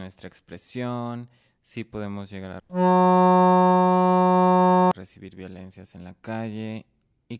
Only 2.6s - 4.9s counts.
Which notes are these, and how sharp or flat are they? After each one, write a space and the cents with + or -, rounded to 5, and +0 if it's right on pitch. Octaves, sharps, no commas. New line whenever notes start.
F#3 -25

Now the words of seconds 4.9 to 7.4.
recibir violencias en la calle. Y